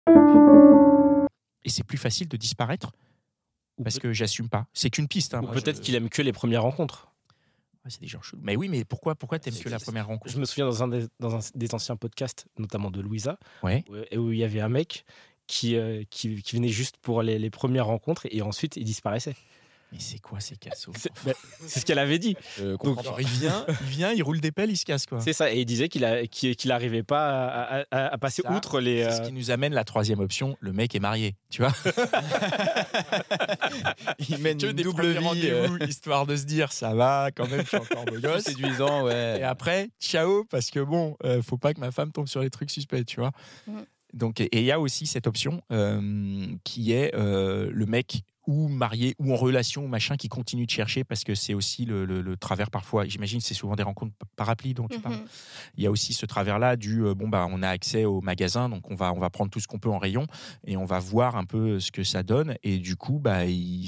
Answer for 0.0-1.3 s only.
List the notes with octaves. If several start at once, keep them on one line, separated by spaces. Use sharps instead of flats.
E4
D4
D4
C#4
D4
D4